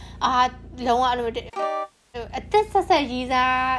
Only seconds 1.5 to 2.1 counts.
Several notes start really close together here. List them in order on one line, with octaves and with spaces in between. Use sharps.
A#4 G4 D#4 D5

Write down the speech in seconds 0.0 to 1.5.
အာလုံးဝအဲ့လို